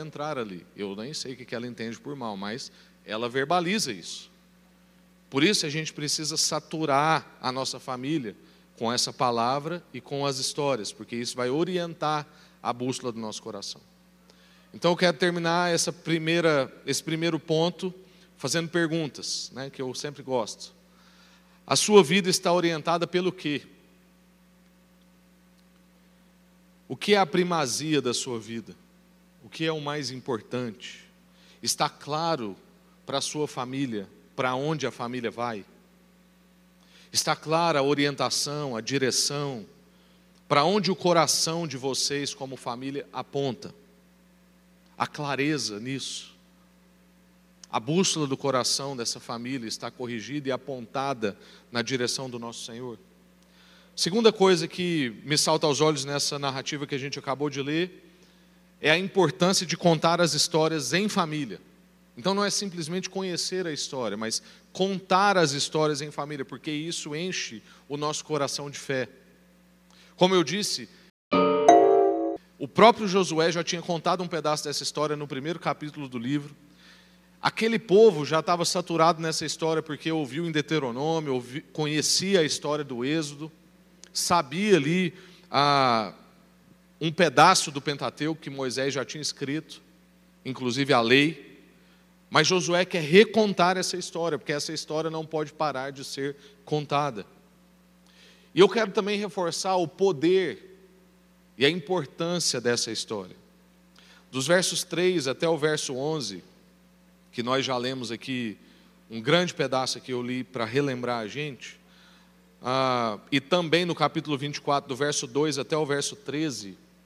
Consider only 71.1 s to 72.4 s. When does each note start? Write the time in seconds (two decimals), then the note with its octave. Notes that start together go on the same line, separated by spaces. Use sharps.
71.33 F#3 C#4 A4 A#4 D5 D#6
71.68 E4 G4 C#5 F5